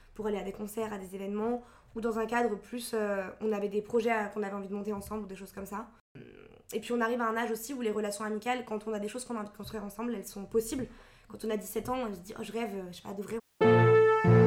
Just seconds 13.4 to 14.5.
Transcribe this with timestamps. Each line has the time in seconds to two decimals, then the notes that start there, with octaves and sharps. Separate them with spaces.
13.61 A#2 F3 A4
14.24 A#2 F3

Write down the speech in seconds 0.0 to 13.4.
pour aller à des concerts, à des événements, ou dans un cadre plus, on avait des projets qu'on avait envie de monter ensemble ou des choses comme ça. Et puis on arrive à un âge aussi où les relations amicales, quand on a des choses qu'on a envie de construire ensemble, elles sont possibles. Quand on a 17 ans, on se dit, oh, je rêve, je sais pas, d'ouvrir